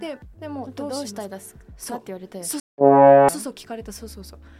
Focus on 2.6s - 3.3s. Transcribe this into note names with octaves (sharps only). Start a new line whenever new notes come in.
C#3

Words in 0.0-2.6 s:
ででもどうししたいですかそうって言われたよそう。